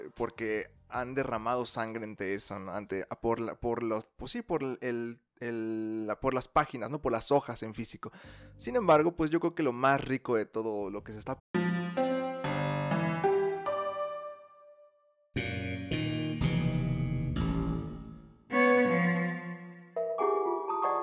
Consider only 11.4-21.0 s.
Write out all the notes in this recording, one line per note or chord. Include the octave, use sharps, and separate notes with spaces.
F3
C4
G1
E3
G4
D5
F#2 A#2
A#2 D#3
F1 D#2 B2 E3
D#1 A1
B3 C#5
F3
A#4 E5
E4 G4 G#4 F#5 G#5 D6
F4
A5 A#5 D#6
D5 D#5 F#5 A#5 C#6 D#6